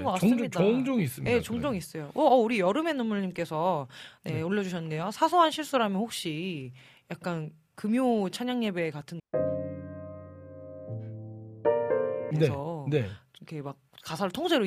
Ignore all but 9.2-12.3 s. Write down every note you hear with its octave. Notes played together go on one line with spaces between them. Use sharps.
F#2 D3 C5 D#5
A2
A#4 D5
A4 C5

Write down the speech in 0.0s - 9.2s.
것 같습니다. 종종 있습니다. 예, 종종 있어요. 어, 어, 우리 여름의 눈물님께서 네, 네. 올려주셨네요. 사소한 실수라면 혹시 약간 금요 찬양 예배 같은